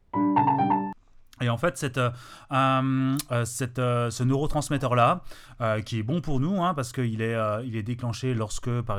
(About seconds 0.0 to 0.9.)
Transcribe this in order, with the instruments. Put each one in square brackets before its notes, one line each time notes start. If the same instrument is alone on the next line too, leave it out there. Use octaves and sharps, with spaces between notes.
[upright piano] G3 D4 B5
C#3 A5
A5
G3 D4 G5
A5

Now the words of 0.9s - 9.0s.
Et en fait, cette, euh, euh, euh, cette, euh, ce neurotransmetteur-là, euh, qui est bon pour nous, hein, parce qu'il est, il est déclenché lorsque, par